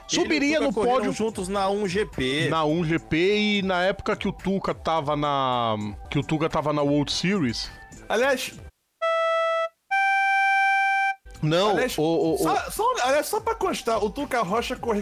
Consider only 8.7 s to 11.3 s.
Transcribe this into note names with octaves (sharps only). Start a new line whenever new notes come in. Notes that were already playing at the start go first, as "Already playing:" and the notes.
E5
G5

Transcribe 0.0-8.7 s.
Subiria Ele no pódio juntos na 1GP. na 1GP e na época que o Tuca tava na. que o Tuca tava na World Series. Aliás,